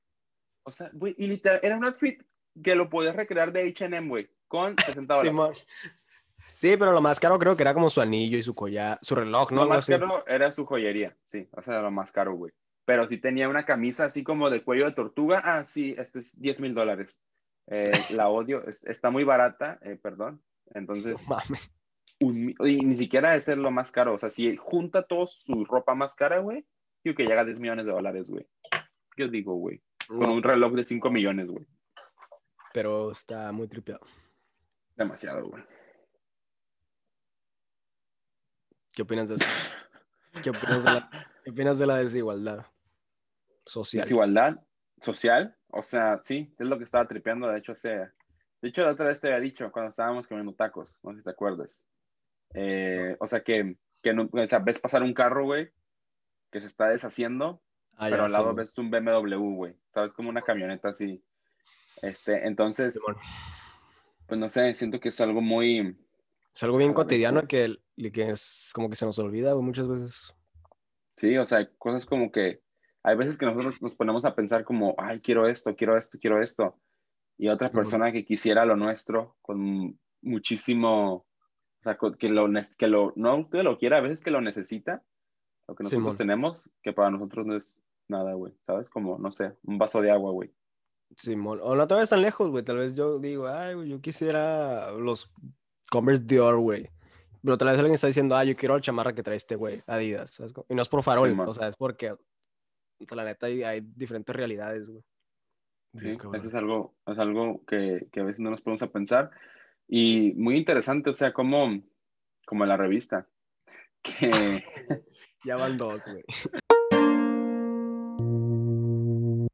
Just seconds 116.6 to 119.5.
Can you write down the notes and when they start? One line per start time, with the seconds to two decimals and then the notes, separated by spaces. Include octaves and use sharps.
116.70 A#4
116.91 A#3 D4 C5
118.19 A#2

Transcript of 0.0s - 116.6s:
o sea, güey, y literal, era un outfit que lo podías recrear de H&M, güey, con 60 dólares. Sí, pero lo más caro creo que era como su anillo y su collar, su reloj, ¿no? Lo más así. caro era su joyería, sí, o sea, lo más caro, güey. Pero si tenía una camisa así como de cuello de tortuga, ah, sí, este es 10 mil dólares. Eh, La odio, es- está muy barata, eh, perdón. Entonces, No mames. un y ni siquiera es lo más caro. O sea, si junta toda su ropa más cara, güey, digo que llega a 10 millones de dólares, güey. Yo digo, güey, con No un reloj de 5 millones, güey. Pero está muy tripeado. Demasiado, güey. ¿Qué opinas de eso? ¿Qué opinas de la, qué opinas de la desigualdad social? Desigualdad social, o sea, sí, es lo que estaba tripeando, de hecho, hace, de hecho, la otra vez te había dicho cuando estábamos comiendo tacos, no sé si te acuerdas. Eh, o sea, que, que no, o sea, ves pasar un carro, güey, que se está deshaciendo, Ah, pero ya, al lado ves un BMW, güey, sabes, como una camioneta así. Este, entonces, pues no sé, siento que es algo muy, Es algo bien a la vez, cotidiano que, que es como que se nos olvida muchas veces. sí, o sea, hay cosas como que, hay veces que nosotros nos ponemos a pensar como, ay, quiero esto, quiero esto, quiero esto, y otra persona que quisiera lo nuestro con muchísimo, o sea, que lo, que lo, no que lo quiera, a veces que lo necesita, lo que nosotros tenemos, que para nosotros no es nada, güey, ¿sabes? Como, no sé, un vaso de agua, güey. Simón. O no te vayas tan lejos, güey. Tal vez yo digo, ay, güey, yo quisiera los Converse Dior, güey. Pero tal vez alguien está diciendo, ah, yo quiero la chamarra que trae este güey, Adidas. ¿sabes? Y no es por farol, Simón. o sea, es porque, la neta, hay, hay diferentes realidades, güey. Sí, cabrón. eso es algo, es algo que, que a veces no nos ponemos a pensar. Y muy interesante, o sea, como, como la revista, que Ya van dos, güey.